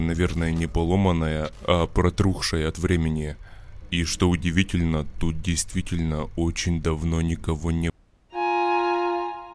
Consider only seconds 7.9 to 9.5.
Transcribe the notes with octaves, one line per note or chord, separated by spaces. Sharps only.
F4 G#5 A#5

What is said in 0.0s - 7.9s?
наверное, не поломанная, а протрухшая от времени. И что удивительно, тут действительно очень давно никого не